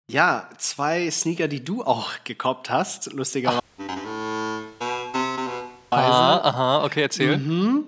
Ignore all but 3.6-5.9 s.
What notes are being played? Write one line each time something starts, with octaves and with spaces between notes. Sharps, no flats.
G2
F#2
G2
A2
B2
C3
C3
B2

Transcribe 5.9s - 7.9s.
Aha, aha, okay, erzähl.